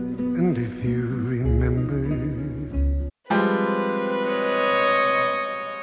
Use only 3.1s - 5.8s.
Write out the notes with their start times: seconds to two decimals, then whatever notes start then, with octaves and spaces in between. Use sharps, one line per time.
3.30 F3 G3 G#3 C4 B4
4.28 C#5 D#5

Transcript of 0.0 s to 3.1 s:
and if you remember,